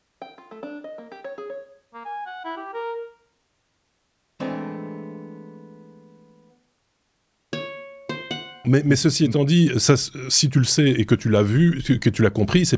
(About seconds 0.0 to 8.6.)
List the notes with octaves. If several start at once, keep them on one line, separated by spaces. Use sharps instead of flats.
G5
F4
A3
D4
D#5
A#3
G4
C#5
G#4
C#5
A#3
G#5
F#5
E4
G4
A#4
E3 G#3 A3 B3 C4 D4
C#5
C5
F#5